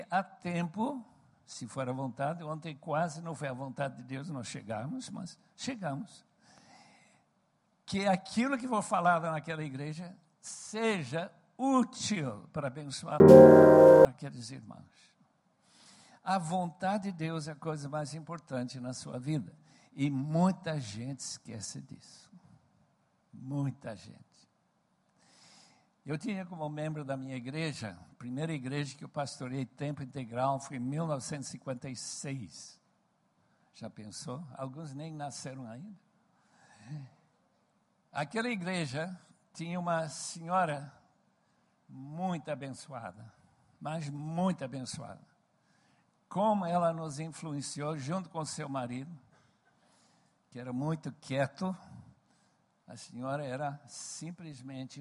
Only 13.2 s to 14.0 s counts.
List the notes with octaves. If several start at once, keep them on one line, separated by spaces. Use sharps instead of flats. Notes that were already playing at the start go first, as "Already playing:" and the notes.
Already playing: F#2 D#3 G3 A#3
C5